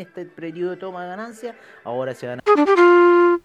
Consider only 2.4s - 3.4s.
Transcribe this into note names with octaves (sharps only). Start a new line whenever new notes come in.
G#4
D4
G4
F4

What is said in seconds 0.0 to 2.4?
este periodo de toma de ganancia. Ahora se van